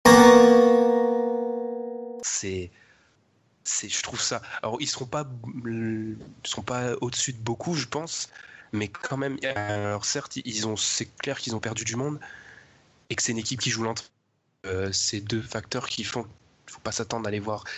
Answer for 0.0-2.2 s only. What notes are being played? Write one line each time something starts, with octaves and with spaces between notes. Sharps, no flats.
A#3 B3 A5 A#5 C#6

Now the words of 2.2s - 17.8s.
C'est, je trouve ça. Alors, ils seront pas, ils seront pas au-dessus de beaucoup, je pense, mais quand même. Alors, certes, ils ont, c'est clair qu'ils ont perdu du monde et que c'est une équipe qui joue lente. Euh, c'est deux facteurs qui font. Faut pas s'attendre à les voir